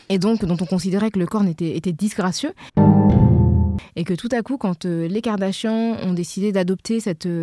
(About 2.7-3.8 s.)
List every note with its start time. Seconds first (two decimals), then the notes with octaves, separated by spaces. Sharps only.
2.77 G#2 D#3 G3 A5
3.09 E2 A#2 C#3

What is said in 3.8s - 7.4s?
et que tout à coup, quand les Kardashians ont décidé d'adopter cette,